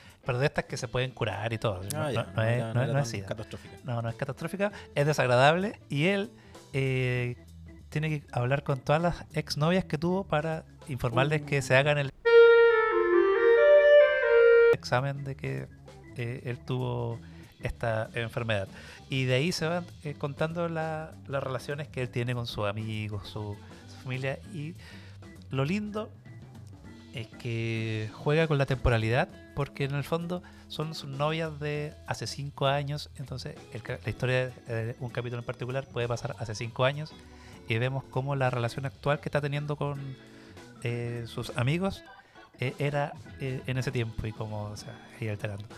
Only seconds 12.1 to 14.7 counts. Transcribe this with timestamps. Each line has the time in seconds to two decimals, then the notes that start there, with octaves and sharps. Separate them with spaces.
12.26 A#4
12.48 A#4
12.70 A4
12.92 F4
13.13 G4
13.35 A#4
13.57 D5
13.79 D5
14.01 C5
14.23 A#4